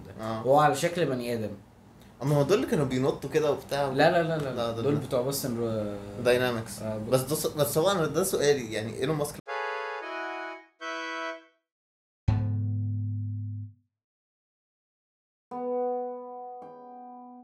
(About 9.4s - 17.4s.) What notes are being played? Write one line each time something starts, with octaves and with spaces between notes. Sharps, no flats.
G#4 A4 B4 C#5 F5 G#5
E4 F#4 D#5 F#5 G#5
E4 B4 E5 C#6 G6
G#2 B2 D3 F3
B3
G5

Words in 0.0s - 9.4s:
ده. آه. هو على شكل بني آدم. أما هو دول اللي كانوا بينطوا كده وبتاع لا لا لا لا, لا، دول- دول بتوع Boston Dynamics آه، بس ده بس هو أنا ده سؤالي. يعني إيلون ماسك